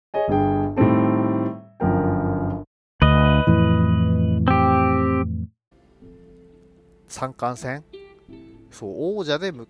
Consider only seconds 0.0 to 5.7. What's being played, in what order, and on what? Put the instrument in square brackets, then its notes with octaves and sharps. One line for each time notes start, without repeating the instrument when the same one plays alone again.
[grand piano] G#4 C#5 D#5 G#5
G1 G2 G#4 G5
A2 D#3 G3 C4 A4
G1 F#2 F3 A#4 G5
[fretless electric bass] D2 [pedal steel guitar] B4 D#5
[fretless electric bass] F2 A2 E3
[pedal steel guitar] C4 G4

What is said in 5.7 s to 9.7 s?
三冠戦？そう王者で、